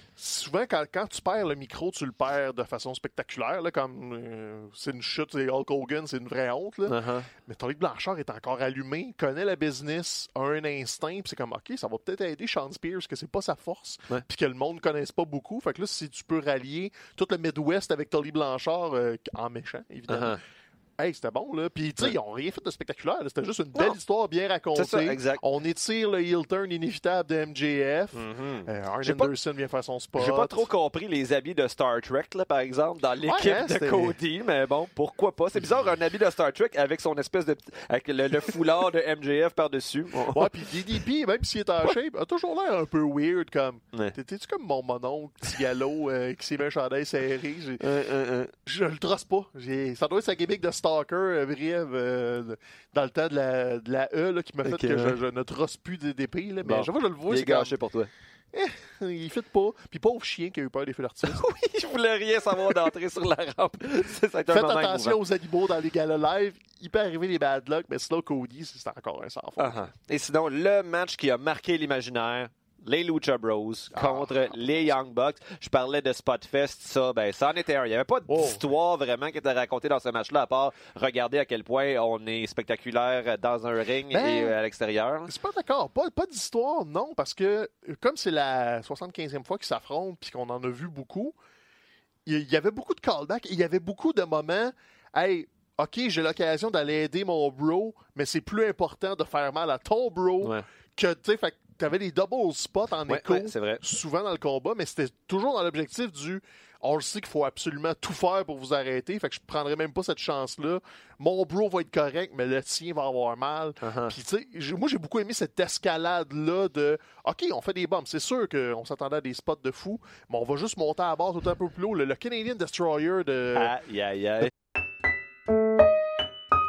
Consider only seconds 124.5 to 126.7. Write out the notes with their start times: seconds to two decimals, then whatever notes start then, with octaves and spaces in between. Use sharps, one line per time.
124.75 E7
125.04 B6
125.48 A3
125.79 D#5
126.19 F#7
126.52 D#6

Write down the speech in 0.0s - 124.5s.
souvent quand, quand tu perds le micro, tu le perds de façon spectaculaire, là, comme euh, c'est une chute, c'est Hulk Hogan, c'est une vraie honte. Là. Uh-huh. Mais Tony Blanchard est encore allumé, connaît la business, a un instinct, puis c'est comme ok, ça va peut-être aider Sean Spears, que c'est pas sa force, puis que le monde connaisse pas beaucoup. Fait que là, si tu peux rallier tout le Midwest avec Tolly Blanchard euh, en méchant, évidemment. Uh-huh. Hey, c'était bon, là. Puis, tu sais, ils ont rien fait de spectaculaire. là. C'était juste une belle Non. histoire bien racontée. C'est ça, exact. On étire le heel turn inévitable de MJF. Euh, Arn J'ai pas- Anderson vient faire son spot. J'ai pas trop compris les habits de Star Trek, là, par exemple, dans l'équipe Ouais, hein, de Cody, mais bon, pourquoi pas? C'est bizarre, un habit de Star Trek avec son espèce de, avec le, le foulard de MJF par-dessus. Ouais, puis DDP, même s'il est en shape, a toujours l'air un peu weird, comme... Ouais. T'étais-tu comme mon mononcle, petit galop, euh, qui s'est mis un chandail serré? Euh, euh, euh. Je le trosse pas. J'ai- Ça doit être sa gimmick de stalker euh, brève euh, dans le temps de la, de la E là, qui m'a fait que je, ouais. je ne trosse plus d'épée. Là, mais Bon. fois que je le vois, Il est comme, gâché pour toi. il fit pas. Puis pauvre chien qui a eu peur des feux d'artifice. Oui, je voulais rien savoir d'entrer sur la rampe. Ça, ça a été un Faites attention émouvant. aux animaux dans les galas live. Il peut arriver des bad luck, mais sinon Cody, c'est encore un sans ah. Et sinon, le match qui a marqué l'imaginaire, les Lucha Bros contre les Young Bucks. Je parlais de Spotfest, ça, ben, ça en était un. Il n'y avait pas Oh. d'histoire vraiment qui était racontée dans ce match-là, à part regarder à quel point on est spectaculaire dans un ring Ben, et euh, à l'extérieur. C'est pas d'accord. Pas, pas d'histoire, non, parce que comme c'est la 75e fois qu'ils s'affrontent puis qu'on en a vu beaucoup, il y, avait beaucoup de callbacks et il y avait beaucoup de moments, hey, ok, j'ai l'occasion d'aller aider mon bro, mais c'est plus important de faire mal à ton bro Ouais. que, tu sais, t'avais des double spots en Ouais, écho ouais, c'est vrai. souvent dans le combat, mais c'était toujours dans l'objectif du on le sait qu'il faut absolument tout faire pour vous arrêter, fait que je prendrais même pas cette chance-là. Mon bro va être correct, mais le tien va avoir mal. Uh-huh. Puis tu sais, moi j'ai beaucoup aimé cette escalade-là de OK, on fait des bombes. C'est sûr qu'on s'attendait à des spots de fou, mais on va juste monter à la base tout un peu plus haut. Le, le Canadian Destroyer de, Aïe, aïe, de aïe.